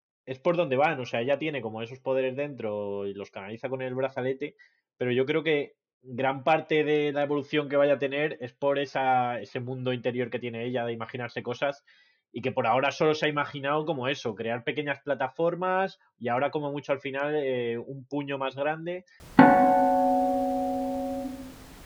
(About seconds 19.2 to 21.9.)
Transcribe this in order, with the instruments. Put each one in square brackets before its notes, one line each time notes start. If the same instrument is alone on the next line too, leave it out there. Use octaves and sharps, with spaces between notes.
[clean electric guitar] C4 C#4 B4 C#5 F#5 A5